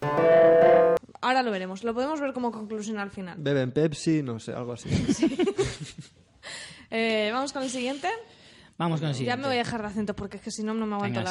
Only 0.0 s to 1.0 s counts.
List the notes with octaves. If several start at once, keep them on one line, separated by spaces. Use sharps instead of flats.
D3
E3
F3
E3
F3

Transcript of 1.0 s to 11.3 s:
ahora lo veremos. Lo podemos ver como conclusión al final. Beben Pepsi, no sé, algo así. Eh, Vamos con el siguiente. Vamos con el Ya siguiente. me voy a dejar de acento porque es que si no, no me aguanto Venga,